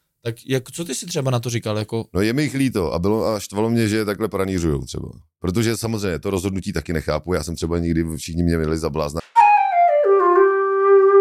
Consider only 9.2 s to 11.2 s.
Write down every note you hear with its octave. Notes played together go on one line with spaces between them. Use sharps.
A#5
G#5
G5
F5
D5
G4
F4
G4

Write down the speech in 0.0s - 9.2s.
tak jak, co ty si třeba na to říkal? Jako, No je mi jich líto a, bylo, a štvalo mě, že je takhle pranířujou třeba. Protože samozřejmě to rozhodnutí taky nechápu, já jsem třeba nikdy, všichni mě měli za blázna,